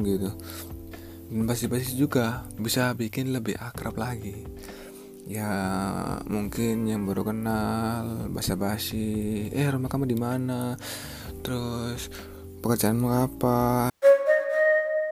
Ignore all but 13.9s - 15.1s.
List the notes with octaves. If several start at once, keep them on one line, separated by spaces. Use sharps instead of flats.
C#5
D#5
D#5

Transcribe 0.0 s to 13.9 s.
gitu. Dan pasti-pasti juga bisa bikin lebih akrab lagi. Ya mungkin yang baru kenal basa-basi eh rumah kamu di mana? Terus pekerjaanmu apa?